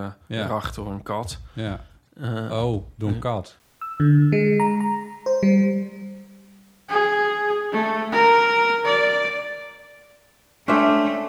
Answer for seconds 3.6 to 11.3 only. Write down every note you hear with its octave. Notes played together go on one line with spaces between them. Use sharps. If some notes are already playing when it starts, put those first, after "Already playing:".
E6
D3
G#3
A#5
A#5
C5
G3
G#4
A3
A#4
D5
A3 C#4 D4 C5 E5 G5